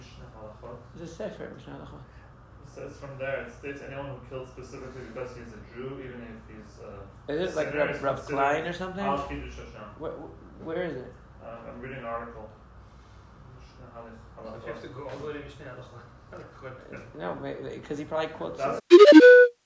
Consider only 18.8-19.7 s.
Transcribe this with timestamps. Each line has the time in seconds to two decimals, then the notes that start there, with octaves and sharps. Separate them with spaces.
18.91 F4
18.98 G#4
19.06 D5
19.13 D#4
19.21 B4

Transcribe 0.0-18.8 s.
Mishnah Halachot. It's a sefer. Mishnah Halachot. It says from there, it states anyone who killed specifically because he's a Jew, even if he's uh, Is it like sinner, Rav, Rav Klein or something? Al Kiddush Hashem. Where, where is it? Um, I'm reading an article. Mishnah you have to go all the way to Mishneh No, because he probably quotes That's